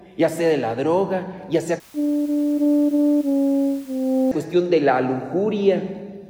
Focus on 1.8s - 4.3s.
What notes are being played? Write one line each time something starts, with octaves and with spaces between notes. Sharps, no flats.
D4
D4
D4
D4
C#4
C4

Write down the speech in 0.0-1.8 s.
ya sea de la droga, ya sea